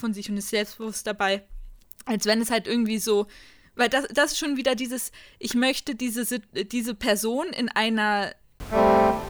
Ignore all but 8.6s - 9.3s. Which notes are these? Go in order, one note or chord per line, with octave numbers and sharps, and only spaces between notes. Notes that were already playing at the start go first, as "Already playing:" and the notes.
G3 A3 C4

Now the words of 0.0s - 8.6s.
von sich und ist selbstbewusst dabei, als wenn es halt irgendwie so, weil das, das ist schon wieder dieses, ich möchte diese, diese Person in einer